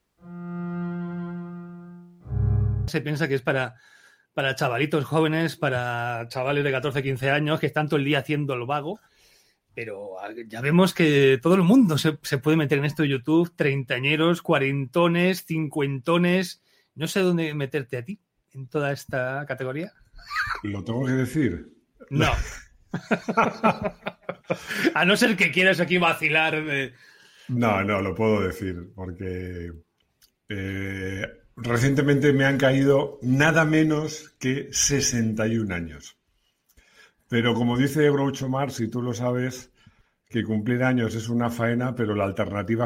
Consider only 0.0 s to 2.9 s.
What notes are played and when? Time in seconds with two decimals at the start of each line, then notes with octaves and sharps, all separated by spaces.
0.22 F3
2.23 C2 G#2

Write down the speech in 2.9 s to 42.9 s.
se piensa que es para para chavalitos jóvenes, para chavales de 14, 15 años que están todo el día haciendo el vago. Pero ya vemos que todo el mundo se, puede meter en esto de YouTube, treintañeros, cuarentones, cincuentones. No sé dónde meterte a ti en toda esta categoría. ¿Lo tengo que decir? No. a no ser que quieras aquí vacilar. No, no, lo puedo decir, porque eh, recientemente me han caído nada menos que 61 años. Pero como dice Groucho Marx, si tú lo sabes, que cumplir años es una faena, pero la alternativa